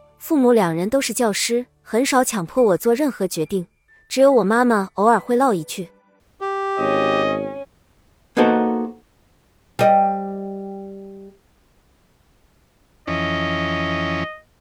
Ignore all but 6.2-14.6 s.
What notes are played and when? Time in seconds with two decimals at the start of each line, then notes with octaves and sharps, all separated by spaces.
6.41 G4
6.79 G#1 C#4 D#5
8.37 A#3 B3 D#4 F#4 A4 C5
9.79 G3 D#5
13.07 F2 E3 C#4 D#5